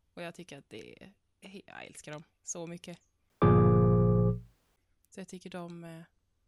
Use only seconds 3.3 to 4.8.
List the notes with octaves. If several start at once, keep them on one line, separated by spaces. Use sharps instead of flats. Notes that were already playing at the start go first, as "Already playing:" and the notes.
G1 A#2 F3 G#4 C5 D6